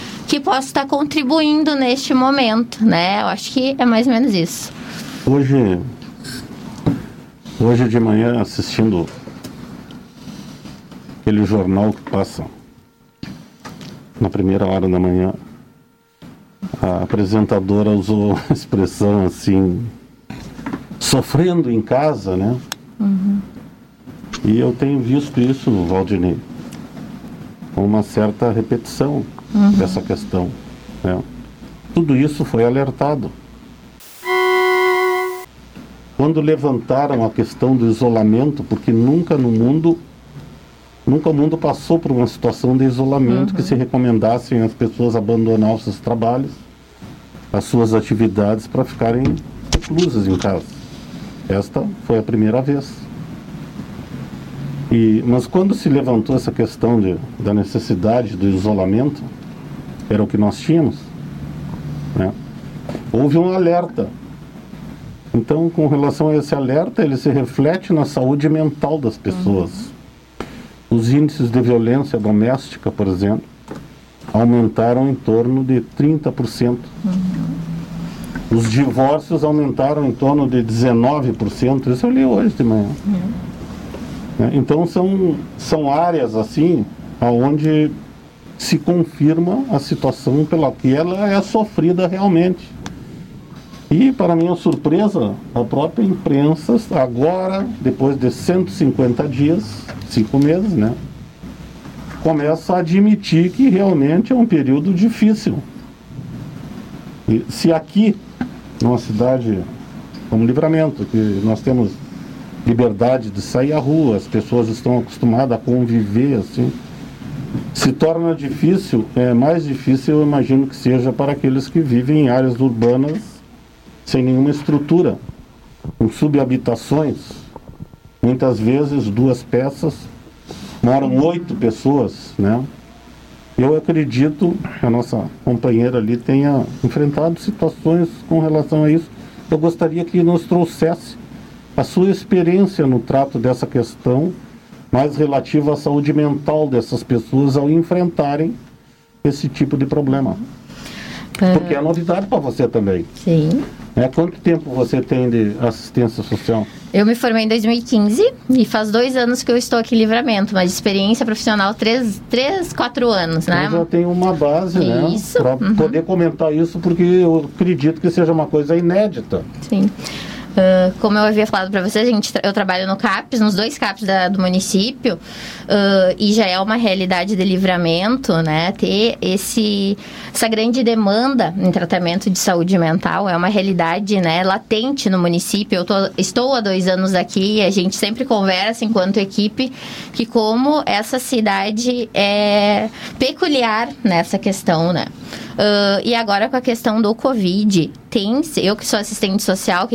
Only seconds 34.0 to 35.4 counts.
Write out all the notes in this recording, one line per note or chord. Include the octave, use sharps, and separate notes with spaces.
F#4 B5 C6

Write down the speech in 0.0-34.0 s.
que possa estar contribuindo neste momento, né? Eu acho que é mais ou menos isso. Hoje, hoje de manhã, assistindo aquele jornal que passa na primeira hora da manhã, a apresentadora usou a expressão assim, sofrendo em casa, né? E eu tenho visto isso, Valdinei, com uma certa repetição dessa questão. né? Tudo isso foi alertado